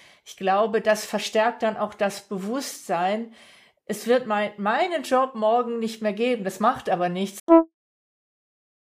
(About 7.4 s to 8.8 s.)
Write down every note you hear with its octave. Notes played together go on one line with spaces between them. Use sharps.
E4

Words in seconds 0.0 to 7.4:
ich glaube, das verstärkt dann auch das Bewusstsein. Es wird mein, meinen Job morgen nicht mehr geben. Das macht aber nichts.